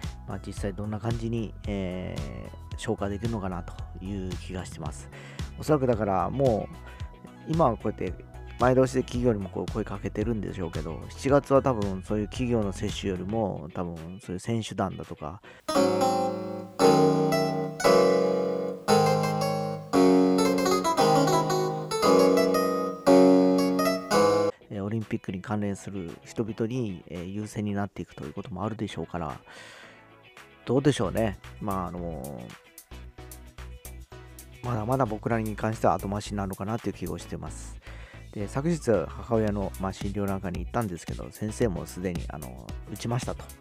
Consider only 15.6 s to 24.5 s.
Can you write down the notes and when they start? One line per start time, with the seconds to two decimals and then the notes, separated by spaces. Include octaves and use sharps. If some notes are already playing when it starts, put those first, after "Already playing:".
15.69 D#4
15.75 G#2 F#3 C#4
16.01 C4
16.80 F#2 D#3 G#3 A4
17.32 E5
17.80 F#5
17.84 F#2 C#3 E3 G#3 E5
18.88 G#2 D#3 G#3 A4
19.06 C5
19.23 C5
19.41 C#5
19.93 F#2 C#3 F#3
20.38 A4
20.45 C5
20.58 C5
20.66 F#4
20.71 G#4
20.85 E4
20.97 C3 D#3 G#3 D#4
21.16 C#4
21.27 F#4
21.33 E4
21.50 F#4
21.91 A4
22.03 F#2 E3 G#3 G#4
22.19 C#5
22.37 E5
22.54 D#5
23.07 F#2 C#3 F#3
23.59 C#5
23.79 D#5
23.86 E5
24.11 G#2 E3 G#3 F#5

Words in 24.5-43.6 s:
えオリンピックに関連する人々に、え優先になっていくということもあるでしょうから、どうでしょうね。まあ、あのまだまだ僕らに関しては後回しになるのかなという気がしてます。で昨日母親の、まあ、診療なんかに行ったんですけど先生もすでにあの打ちましたと